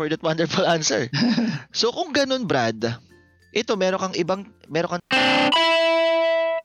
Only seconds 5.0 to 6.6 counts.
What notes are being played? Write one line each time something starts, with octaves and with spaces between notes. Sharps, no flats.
C4 D4
E5 B5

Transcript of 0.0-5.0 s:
for that wonderful answer. so kung ganun, Brad, ito meron kang ibang meron